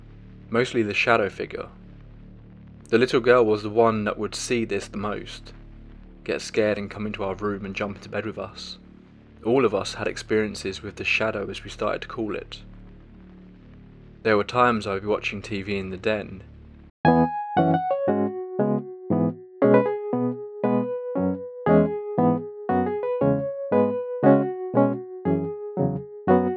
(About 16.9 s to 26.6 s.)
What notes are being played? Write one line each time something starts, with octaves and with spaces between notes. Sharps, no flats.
E2 E3 B3 G#5
F#2 E3 C#4 F#5
F#5
C#5
G#2 G#3 C#4 F#4
C#3 G#3 B3
G#2 E3 B3
B2 G#3 C#4 G#4
B4
G#4
B2 B3
B2 G#3 B3 B4
F#2 F#3 C#4
E2 E3 G#3 C#4 G#4
G#2 E3 B3
F#2 F#3 B3 F#4
G#4
B4
E2 C#3 G#3 C#4 C#5
G#2 G#3 B3 B4
C#3 G#3 C#4 F#4
B2 G#3 C#4
F#2 E3 C#4 G#4
E2 C#3 F#3
F#2 F#3 B3 F#4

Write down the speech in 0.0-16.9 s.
Mostly the shadow figure. The little girl was the one that would see this the most, get scared and come into our room and jump into bed with us. All of us had experiences with the shadow as we started to call it. There were times I would be watching TV in the den,